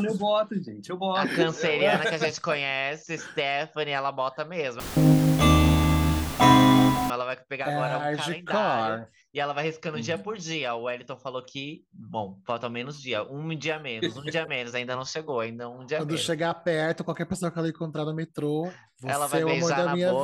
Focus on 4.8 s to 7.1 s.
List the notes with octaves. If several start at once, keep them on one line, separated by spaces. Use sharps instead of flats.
D#3 C4
D#2 D4
G#2 C3 C4 F#5 B5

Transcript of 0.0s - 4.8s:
eu boto, gente, eu A boto. canceriana que a gente conhece, Stephanie, ela bota mesmo.